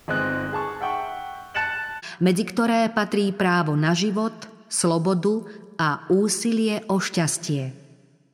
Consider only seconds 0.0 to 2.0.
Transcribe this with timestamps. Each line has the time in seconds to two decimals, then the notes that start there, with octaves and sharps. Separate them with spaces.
0.08 G1 G#3 C4 D#4 F#6
0.53 G#4 A5 C#6
0.81 E5 F#5 G5 C#6
1.54 A5 F#6 A6 C#7 E7 F#7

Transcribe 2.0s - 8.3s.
medzi ktoré patrí právo na život, slobodu a úsilie o šťastie.